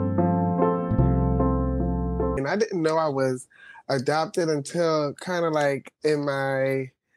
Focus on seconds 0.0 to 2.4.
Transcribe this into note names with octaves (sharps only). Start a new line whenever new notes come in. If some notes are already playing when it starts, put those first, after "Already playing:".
Already playing: G2 F3 C4 A4
F3
C4 A4
A2
C2 C3 F3
C4 A4
F3
C4 A4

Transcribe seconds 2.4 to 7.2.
and I didn't know I was adopted until kind of like in my